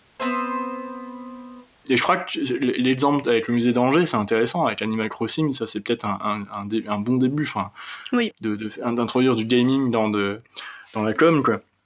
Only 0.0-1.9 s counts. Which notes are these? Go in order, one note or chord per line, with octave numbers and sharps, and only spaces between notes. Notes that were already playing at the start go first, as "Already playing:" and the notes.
B3 C4 C5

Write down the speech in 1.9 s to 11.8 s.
Et, je crois que l'exemple avec le musée d'Angers, c'est intéressant. Avec Animal Crossing, ça c'est peut-être un, un, un, un, bon début, enfin, oui. de, d'introduire du gaming dans, de, dans la com, quoi.